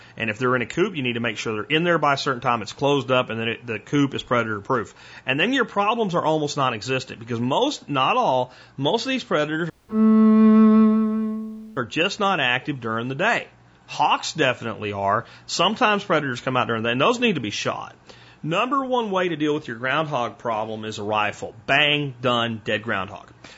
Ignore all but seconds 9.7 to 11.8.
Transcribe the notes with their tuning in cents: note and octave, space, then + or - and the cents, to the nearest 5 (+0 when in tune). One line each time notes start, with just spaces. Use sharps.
A3 -15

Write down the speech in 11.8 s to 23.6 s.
are just not active during the day. Hawks definitely are. Sometimes predators come out during the day, and those need to be shot. Number one way to deal with your groundhog problem is a rifle. Bang, done, dead groundhog.